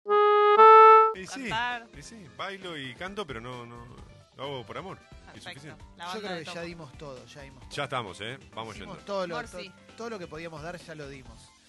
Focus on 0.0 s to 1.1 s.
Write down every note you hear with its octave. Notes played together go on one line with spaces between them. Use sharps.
G#4
A4